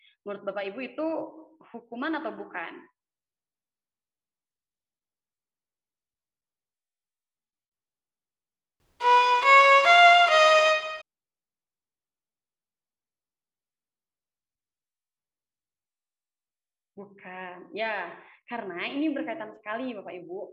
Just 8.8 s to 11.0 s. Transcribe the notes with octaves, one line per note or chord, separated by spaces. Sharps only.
B4
C#5
F5
D#5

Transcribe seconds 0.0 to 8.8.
Menurut bapak ibu itu hukuman atau bukan